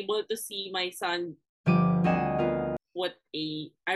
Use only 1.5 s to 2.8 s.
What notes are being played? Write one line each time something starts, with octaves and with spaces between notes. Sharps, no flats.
G1 F3 G4 D6 D#7
D2 C4 D#5 F#5 G#5 E7
B3 F4 A#4